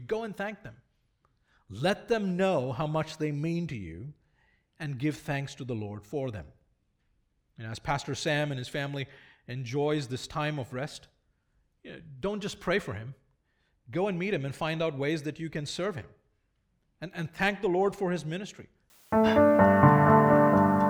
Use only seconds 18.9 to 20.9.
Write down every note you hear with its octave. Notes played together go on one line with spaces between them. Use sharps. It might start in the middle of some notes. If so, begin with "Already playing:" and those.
A3
D4
G2
D3
A3
D4
G2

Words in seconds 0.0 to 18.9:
go and thank them. Let them know how much they mean to you and give thanks to the Lord for them. And as Pastor Sam and his family enjoys this time of rest, you know, don't just pray for him. Go and meet him and find out ways that you can serve him. And, and thank the Lord for his ministry.